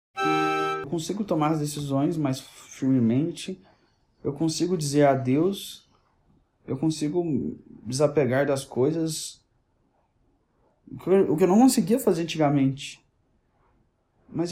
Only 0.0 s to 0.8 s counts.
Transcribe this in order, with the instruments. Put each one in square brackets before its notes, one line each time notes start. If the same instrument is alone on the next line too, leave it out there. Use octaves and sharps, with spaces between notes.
[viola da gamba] D#3 D#4 G4 [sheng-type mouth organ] G5 E6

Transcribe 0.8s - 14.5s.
consigo tomar as decisões mais firmemente, eu consigo dizer adeus, eu consigo desapegar das coisas, o que eu não conseguia fazer antigamente. Mas